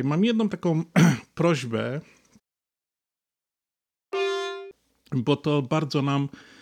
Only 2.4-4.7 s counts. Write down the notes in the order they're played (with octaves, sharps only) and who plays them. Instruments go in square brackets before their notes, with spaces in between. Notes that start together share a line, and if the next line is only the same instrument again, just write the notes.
[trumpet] F4 [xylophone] G4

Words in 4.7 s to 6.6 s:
bo to bardzo nam